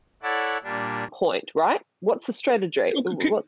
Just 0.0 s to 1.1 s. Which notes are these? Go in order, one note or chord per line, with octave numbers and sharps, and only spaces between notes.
E4 A4 C#5 D5 F#5
A#2 G3 D4